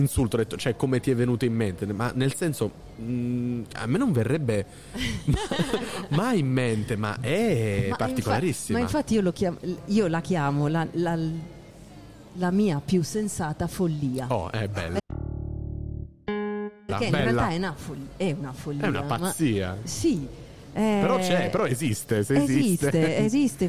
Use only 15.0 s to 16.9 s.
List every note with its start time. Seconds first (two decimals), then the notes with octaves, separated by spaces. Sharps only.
15.10 D1
16.28 G#3